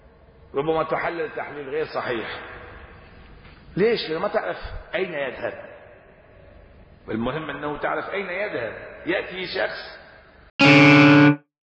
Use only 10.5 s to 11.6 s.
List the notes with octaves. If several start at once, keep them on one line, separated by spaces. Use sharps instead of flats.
D3 C#4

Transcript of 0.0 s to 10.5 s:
ربما تحلل تحليل غير صحيح. ليش؟ لأنه ما تعرف أين يذهب. المهم أنه تعرف أين يذهب. يأتي شخص